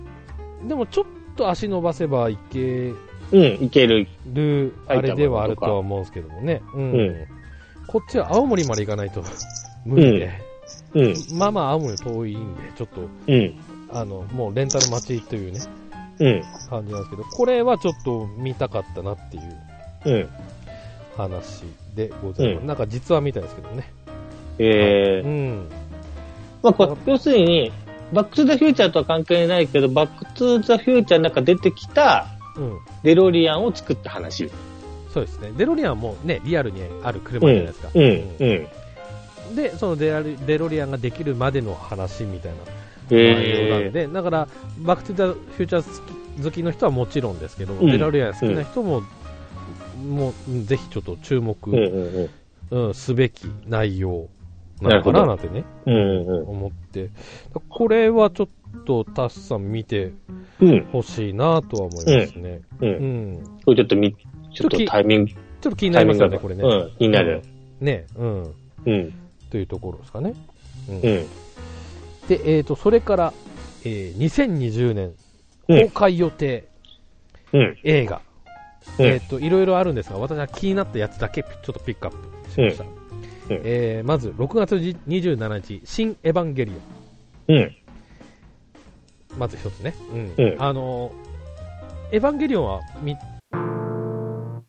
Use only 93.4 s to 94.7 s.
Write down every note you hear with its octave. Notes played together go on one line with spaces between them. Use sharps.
A#2 D3 E3 F3 A3 F4